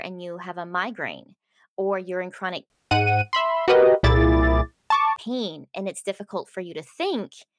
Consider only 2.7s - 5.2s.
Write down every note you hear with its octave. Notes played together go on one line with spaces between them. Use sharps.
G#2 F#5 D#7
E5 B5 C6
F#4 G4 A#4 B4 D#5
C2 A#2 E4 G#4 D6 A6
A5 C#6 D6